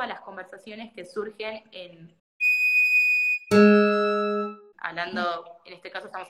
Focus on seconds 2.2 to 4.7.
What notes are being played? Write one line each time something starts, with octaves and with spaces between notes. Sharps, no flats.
D#7
G#3 E6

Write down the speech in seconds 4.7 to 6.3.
hablando, en este caso estamos